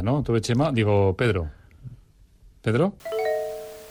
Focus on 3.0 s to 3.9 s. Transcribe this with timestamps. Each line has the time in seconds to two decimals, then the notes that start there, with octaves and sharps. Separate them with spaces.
3.05 E5
3.12 A4
3.19 F#5
3.25 D#5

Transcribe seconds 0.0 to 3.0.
¿no? Tú, Chema, digo, Pedro. ¿Pedro?